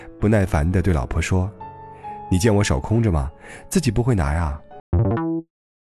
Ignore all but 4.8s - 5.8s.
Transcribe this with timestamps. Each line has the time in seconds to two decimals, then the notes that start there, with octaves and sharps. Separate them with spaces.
4.93 F2
4.99 A#2
5.05 G2
5.11 A#2
5.17 E3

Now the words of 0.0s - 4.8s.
不耐烦地对老婆说：“你见我手空着吗？自己不会拿呀，